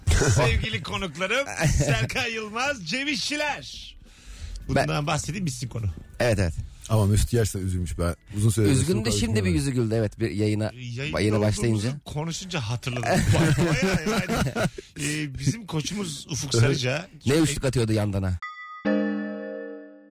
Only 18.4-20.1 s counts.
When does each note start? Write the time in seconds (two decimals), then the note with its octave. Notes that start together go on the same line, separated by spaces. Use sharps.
18.42 D#6 B6
18.85 G#3 D4 A#4 C5 D#5 A6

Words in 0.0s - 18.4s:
Sevgili konuklarım Serkan Yılmaz, Cem İşçiler. Bundan bahsedeyim bitsin konu. Evet evet. Ama Mesut gerçekten üzülmüş ben. Uzun süredir. Üzgün de şimdi bir yüzü güldü evet bir yayına Yayında yayına olduğumuzu başlayınca. Konuşunca hatırladım. Bayağı yani. Ee, bizim koçumuz Ufuk Sarıca. Ne üçlük atıyordu yandana.